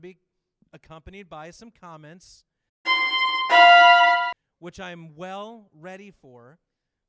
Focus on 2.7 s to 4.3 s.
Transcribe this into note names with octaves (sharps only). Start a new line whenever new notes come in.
C6
F5 B5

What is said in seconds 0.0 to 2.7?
be accompanied by some comments,